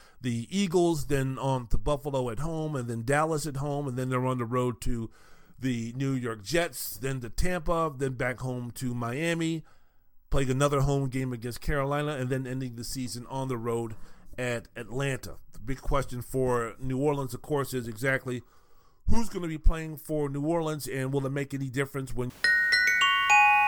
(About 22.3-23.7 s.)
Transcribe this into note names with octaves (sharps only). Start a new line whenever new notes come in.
F#6 A#6
F#6 B6
C#7
C#6 F7
G#5 D#7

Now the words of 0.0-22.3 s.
the Eagles, then on to Buffalo at home, and then Dallas at home, and then they're on the road to the New York Jets, then to Tampa, then back home to Miami, playing another home game against Carolina, and then ending the season on the road at Atlanta. The big question for New Orleans, of course, is exactly who's going to be playing for New Orleans, and will it make any difference when